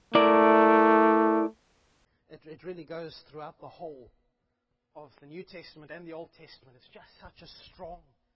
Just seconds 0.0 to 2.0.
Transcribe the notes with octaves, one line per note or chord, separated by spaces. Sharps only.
A3 E4 A#4 D5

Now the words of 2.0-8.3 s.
it, it really goes throughout the whole of the New Testament and the Old Testament. It's just such a strong